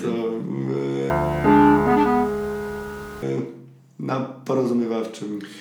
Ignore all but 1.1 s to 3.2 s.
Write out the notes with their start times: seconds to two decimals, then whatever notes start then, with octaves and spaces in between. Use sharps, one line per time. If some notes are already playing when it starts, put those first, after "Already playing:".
Already playing: D2 D3 F3
1.44 G#3 D4
1.86 G#3 B3
1.96 D4
2.04 B3